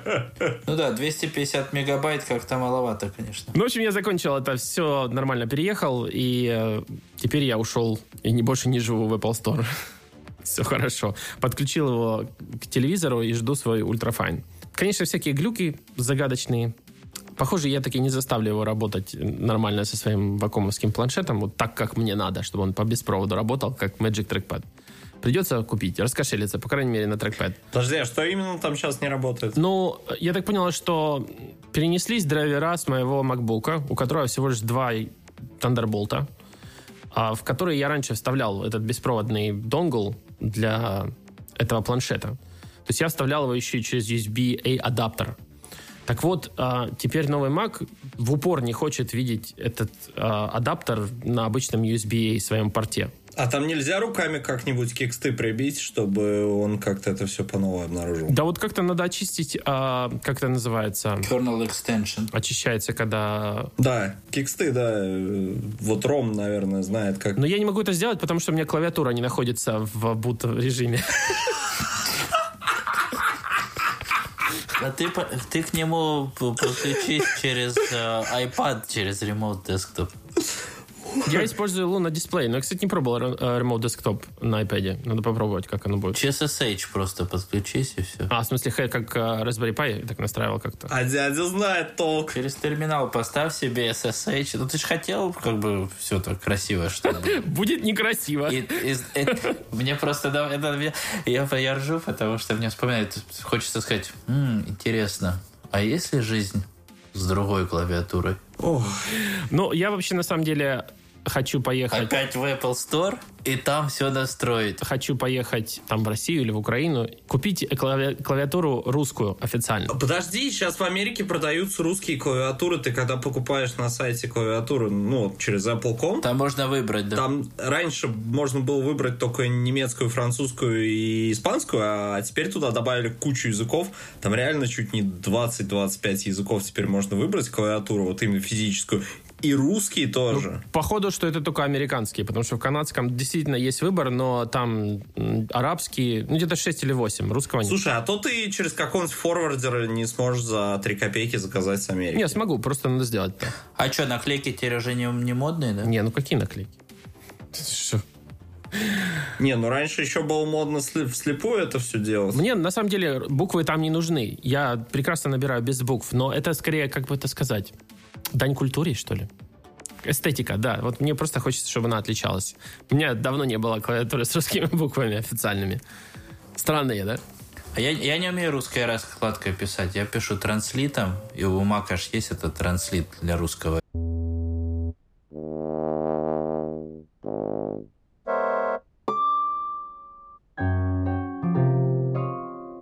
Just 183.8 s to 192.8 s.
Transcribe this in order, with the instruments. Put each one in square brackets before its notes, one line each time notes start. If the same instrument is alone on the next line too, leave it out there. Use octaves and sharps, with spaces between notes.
[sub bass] E2
[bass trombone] D#2
G#1
[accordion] G#3 B3 A#4 C5 C#5 E5
[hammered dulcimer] D6
[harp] F#2 C#4 C#5 G5 G#6
F#4 C#5 G5
F3 D6
C3 F4 G4 A#4
C#5 D#5 F5 C6 C#6